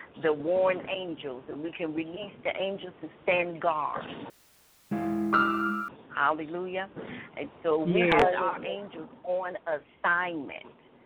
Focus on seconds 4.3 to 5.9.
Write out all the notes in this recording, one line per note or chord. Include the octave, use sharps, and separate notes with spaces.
G#3 E4 F5
D6 E6 F6